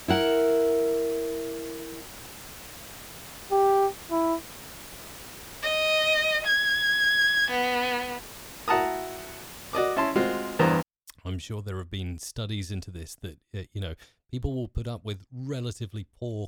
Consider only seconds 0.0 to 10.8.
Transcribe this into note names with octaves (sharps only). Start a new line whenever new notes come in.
E4 A#4 F#5
G4
E4
D#5
G#6
B3
E4 F#4 F#5 A5 A#5 D#6
F#4 D5 D#5 D6
C#4 E4 A5 C6
G#3 C4 F4 F#4
E2 G2 E3 B3 C5 A#5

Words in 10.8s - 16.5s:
I'm sure there have been studies into this that uh, you know people will put up with relatively poor